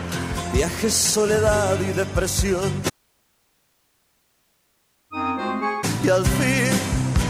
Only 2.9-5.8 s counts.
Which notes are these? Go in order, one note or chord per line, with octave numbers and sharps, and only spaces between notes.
F#2 C4 D#4 D#6
G#3 A3 C4 F4 F#4 C5
G#4 C#6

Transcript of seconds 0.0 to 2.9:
viaje, soledad y depresión.